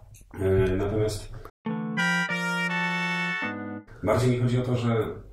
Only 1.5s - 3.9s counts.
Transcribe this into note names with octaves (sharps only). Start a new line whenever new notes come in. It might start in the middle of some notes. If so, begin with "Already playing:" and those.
D3 E3 A3
F3 A#4 G5 B5
F3 A#4 D5
F#4 A4 A5
G#2 B3 D4